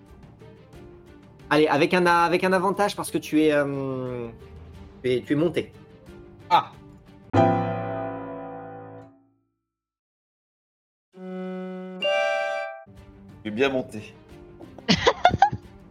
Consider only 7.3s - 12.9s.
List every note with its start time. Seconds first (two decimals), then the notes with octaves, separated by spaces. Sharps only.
7.33 A1 F3 B3 E5 G5
11.17 F#3
12.02 D5 E5 G5 D6 F7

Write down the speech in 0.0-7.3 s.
Allez, avec un, avec un avantage parce que tu es, euh, tu es, tu es monté. Ah,